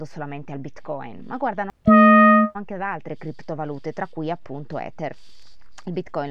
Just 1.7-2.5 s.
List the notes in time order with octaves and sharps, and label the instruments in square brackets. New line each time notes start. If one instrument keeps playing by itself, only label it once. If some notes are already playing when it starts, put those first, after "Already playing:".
[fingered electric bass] A3 [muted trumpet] D#5